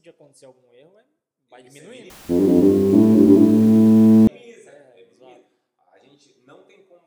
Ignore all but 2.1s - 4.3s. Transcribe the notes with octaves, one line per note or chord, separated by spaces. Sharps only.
F2
G2
F2
G2
A2
G2
G2
A2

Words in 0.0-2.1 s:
de acontecer algum erro é, vai diminuindo.